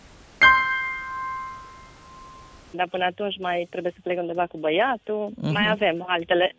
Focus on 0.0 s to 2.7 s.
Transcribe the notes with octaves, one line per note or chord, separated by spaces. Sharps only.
C6 G6 C7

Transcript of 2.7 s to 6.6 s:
dar până atunci mai trebuie să plec undeva cu băiatul. Mhm. Mai avem altele.